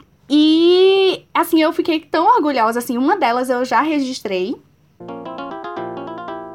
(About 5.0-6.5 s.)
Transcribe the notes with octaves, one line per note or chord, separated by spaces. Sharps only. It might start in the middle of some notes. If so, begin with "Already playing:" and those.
Already playing: A#2 F3
A#3 C#4
C4 E4
C#4 F4
E4 G4
F4 G#4
A#2 F3 E4 G4
C#4
E4
F4
E4 G4